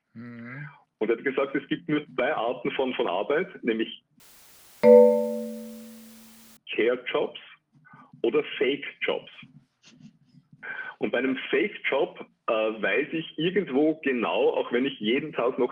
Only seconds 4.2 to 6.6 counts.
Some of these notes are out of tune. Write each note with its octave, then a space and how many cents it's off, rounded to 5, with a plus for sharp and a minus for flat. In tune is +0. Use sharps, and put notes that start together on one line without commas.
A3 +35 B4 +0 D5 +0